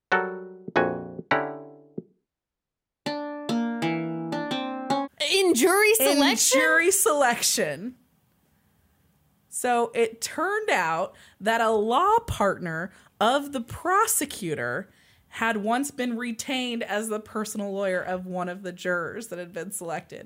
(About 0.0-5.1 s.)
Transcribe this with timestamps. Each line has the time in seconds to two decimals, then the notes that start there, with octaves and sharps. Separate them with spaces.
0.12 F#3 G3 F#4 A4 A#4
0.76 A#1 F2 F#4 G#5
1.31 D3 C#4 E4 G4 F#5 A#5
3.06 D4
3.49 A#3
3.82 E3
4.32 D4
4.51 C4
4.90 C#4